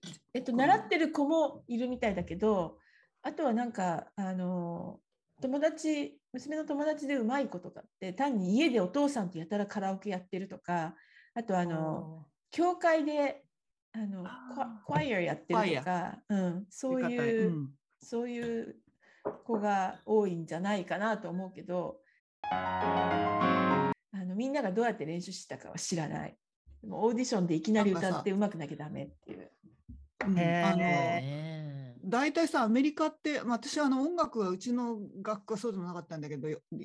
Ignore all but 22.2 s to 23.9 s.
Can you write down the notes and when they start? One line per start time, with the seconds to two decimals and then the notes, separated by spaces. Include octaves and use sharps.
22.44 G#5
22.51 F#2 F#5
22.66 A#5
22.81 F3 G#3 C#4 G#5
22.97 F#5
23.11 G#2 F5
23.26 C6
23.40 F#3 C4 C#6
23.56 C6
23.71 C#3 A#5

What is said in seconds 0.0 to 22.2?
えっと、習ってる子もいるみたいだけど、あとはなんか、あの、友達、娘の友達でうまい子とかって、単に家でお父さんとやたらカラオケやってるとか、あとあの、教会で、あの、クワイアやってるとか、うん、そういう、うん、そういう子が多いんじゃないかなと思うけど、